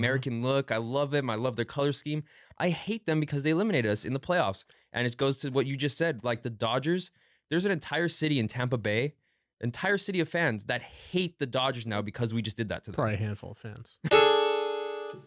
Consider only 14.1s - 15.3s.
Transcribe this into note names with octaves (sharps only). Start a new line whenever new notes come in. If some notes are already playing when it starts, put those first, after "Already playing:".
D4 G#4 A4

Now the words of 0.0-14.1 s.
American look. I love them. I love their color scheme. I hate them because they eliminated us in the playoffs. And it goes to what you just said. Like the Dodgers, there's an entire city in Tampa Bay, entire city of fans that hate the Dodgers now because we just did that to them. Probably a handful of fans.